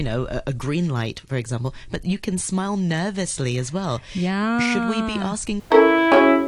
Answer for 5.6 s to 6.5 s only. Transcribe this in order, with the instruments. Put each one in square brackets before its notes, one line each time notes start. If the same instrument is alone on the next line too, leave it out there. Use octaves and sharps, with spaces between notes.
[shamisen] C#4 A4 A#4 [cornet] E4
[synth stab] C#4 [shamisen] F#4 G#4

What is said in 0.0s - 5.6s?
know, a, a green light, for example, but you can smile nervously as well. Yeah. Should we be asking